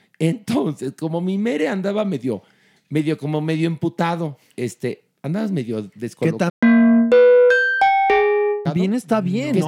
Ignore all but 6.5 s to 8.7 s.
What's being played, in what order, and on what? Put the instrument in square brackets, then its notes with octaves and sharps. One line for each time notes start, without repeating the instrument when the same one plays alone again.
[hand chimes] A#3
B4
G6
G5
G#4